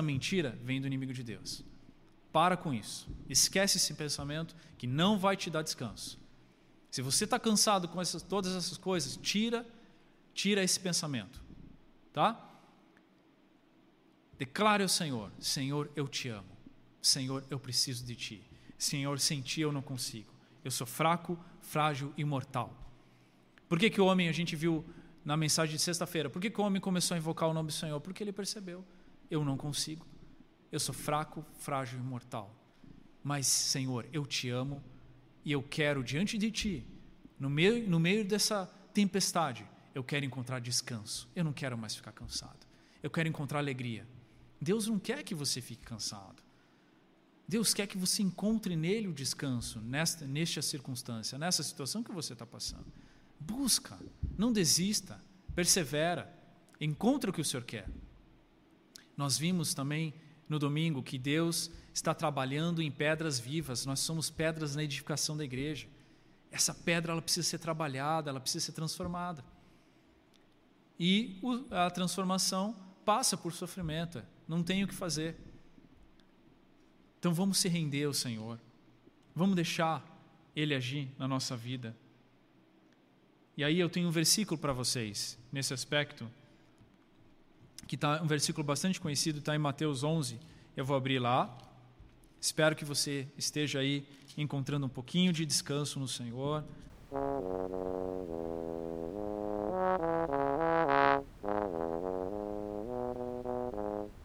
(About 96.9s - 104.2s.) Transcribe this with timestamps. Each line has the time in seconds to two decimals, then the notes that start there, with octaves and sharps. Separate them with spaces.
97.13 C#3
97.41 F#2
97.69 F#2
98.27 E2
99.13 G#2
99.71 F#3
99.99 E3
100.28 C#3
100.57 E3
100.86 C#3
101.43 G#2
101.72 E2
102.01 F#2
102.30 G#2
102.86 B2
103.15 B2
103.44 B2
103.73 G#2